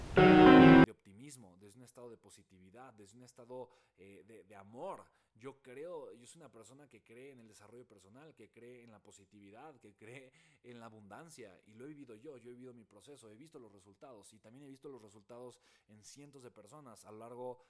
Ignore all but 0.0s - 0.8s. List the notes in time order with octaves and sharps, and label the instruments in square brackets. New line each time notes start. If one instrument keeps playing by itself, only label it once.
[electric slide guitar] D#3 [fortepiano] F#3
[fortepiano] C4
[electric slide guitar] E3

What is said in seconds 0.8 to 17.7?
de optimismo, desde un estado de positividad, desde un estado eh, de, amor. Yo creo, yo soy una persona que cree en el desarrollo personal, que cree en la positividad, que cree en la abundancia y lo he vivido yo, yo he vivido mi proceso, he visto los resultados y también he visto los resultados en cientos de personas a lo largo